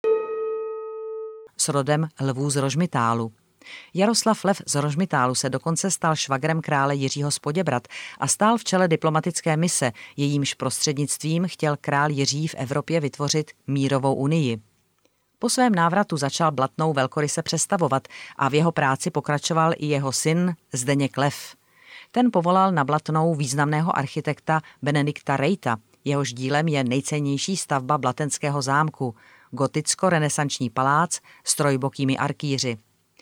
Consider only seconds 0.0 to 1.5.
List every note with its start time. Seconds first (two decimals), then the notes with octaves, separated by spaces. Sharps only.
0.04 A4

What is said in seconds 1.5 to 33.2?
s rodem lvů z Rožmitálu. Jaroslav Lev z Rožmitálu se dokonce stal švagrem krále Jiřího z Poděbrat a stál v čele diplomatické mise, jejímž prostřednictvím chtěl král Jiří v Evropě vytvořit mírovou unii. Po svém návratu začal Blatnou velkoryse přestavovat a v jeho práci pokračoval i jeho syn Zdeněk Lev. Ten povolal na Blatnou významného architekta Benedikta Rejta, jehož dílem je nejcennější stavba Blatenského zámku, goticko-renesanční palác s trojbokými arkýři.